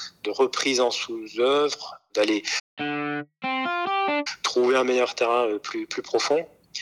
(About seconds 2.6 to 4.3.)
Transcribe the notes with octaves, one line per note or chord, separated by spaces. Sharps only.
D3
C4
F4
G4
D4